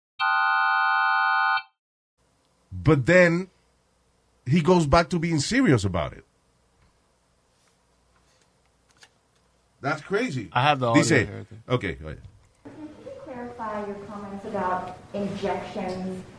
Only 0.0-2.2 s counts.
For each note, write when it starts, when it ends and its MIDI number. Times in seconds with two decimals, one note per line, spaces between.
0.20 1.57 79
0.20 1.57 81
0.20 1.57 84
0.20 1.57 87
0.20 1.57 89
0.20 1.57 90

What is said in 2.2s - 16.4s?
But then, he goes back to being serious about it. That's crazy. I have the audio Dice, okay, oye. Clarify your comments about injections